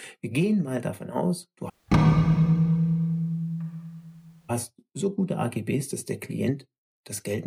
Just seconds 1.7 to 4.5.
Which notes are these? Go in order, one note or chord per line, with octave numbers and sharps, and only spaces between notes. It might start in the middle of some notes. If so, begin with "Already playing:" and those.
D#3 E3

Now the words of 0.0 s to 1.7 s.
Wir gehen mal davon aus, du